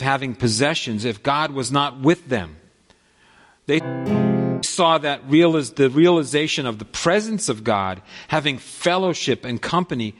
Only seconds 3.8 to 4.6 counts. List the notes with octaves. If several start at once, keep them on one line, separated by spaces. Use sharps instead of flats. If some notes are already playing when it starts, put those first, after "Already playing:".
Already playing: C3 E3
C3 F3 G#3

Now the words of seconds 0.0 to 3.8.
having possessions if God was not with them? They